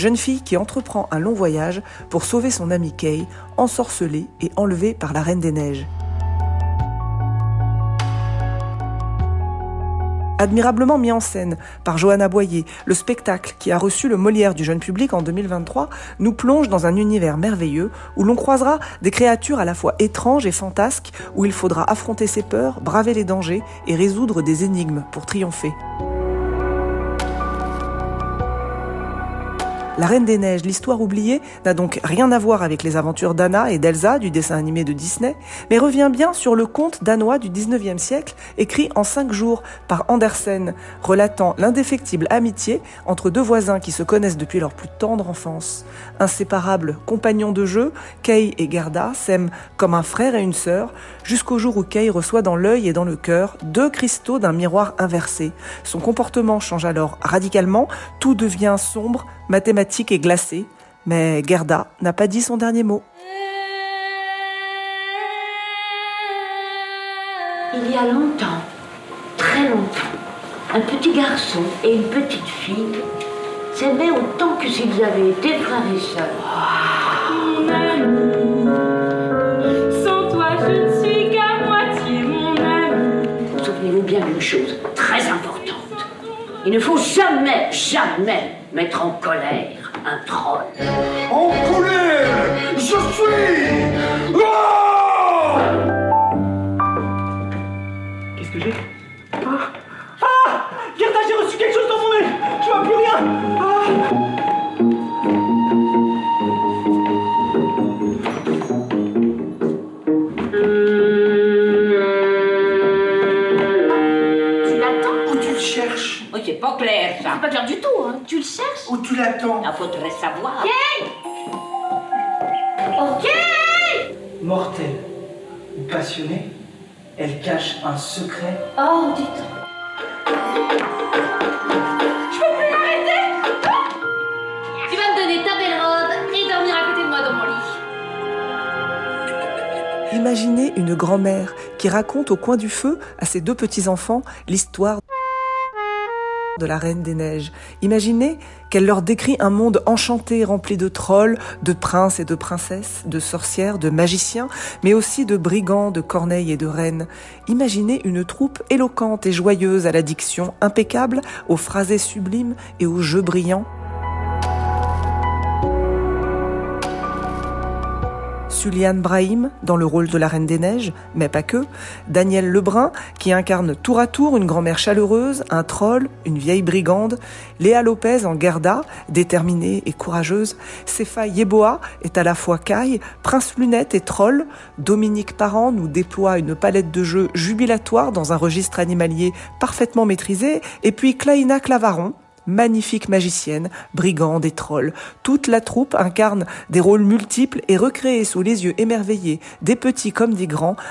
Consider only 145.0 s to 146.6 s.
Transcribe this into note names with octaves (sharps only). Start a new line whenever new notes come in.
C5
G#4
A#4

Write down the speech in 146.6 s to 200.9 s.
de la Reine des Neiges. Imaginez qu'elle leur décrit un monde enchanté rempli de trolls, de princes et de princesses, de sorcières, de magiciens, mais aussi de brigands, de corneilles et de reines. Imaginez une troupe éloquente et joyeuse à la diction impeccable, aux phrasés sublimes et aux jeux brillants. Suliane Brahim dans le rôle de la Reine des Neiges, mais pas que, Daniel Lebrun qui incarne tour à tour une grand-mère chaleureuse, un troll, une vieille brigande, Léa Lopez en Gerda, déterminée et courageuse, Sefa Yeboah est à la fois caille, prince lunette et troll, Dominique Parent nous déploie une palette de jeux jubilatoire dans un registre animalier parfaitement maîtrisé, et puis Claina Clavaron, magnifique magicienne, brigande et troll. Toute la troupe incarne des rôles multiples et recréé sous les yeux émerveillés des petits comme des grands